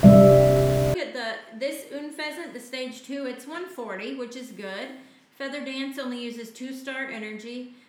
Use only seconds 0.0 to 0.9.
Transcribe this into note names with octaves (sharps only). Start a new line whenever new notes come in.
C3 G3 E5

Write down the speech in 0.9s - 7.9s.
at the this Unfezant, the stage two, it's one forty, which is good. Feather Dance only uses two star energy.